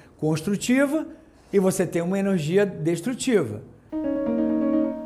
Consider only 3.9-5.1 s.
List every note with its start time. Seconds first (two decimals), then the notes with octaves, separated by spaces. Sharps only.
3.92 D#4
4.04 C#4
4.15 C#4
4.26 A#3
4.38 D#4
4.50 D#4
4.61 C#4
4.73 D#4
4.84 D#4